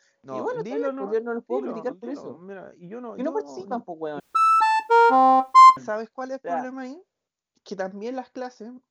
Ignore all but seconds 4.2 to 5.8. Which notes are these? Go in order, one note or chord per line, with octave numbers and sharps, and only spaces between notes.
E6
A5
A#4
C4
C6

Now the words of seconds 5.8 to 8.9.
¿Y sabes cuál es el O sea- problema ahí? Que también las clases,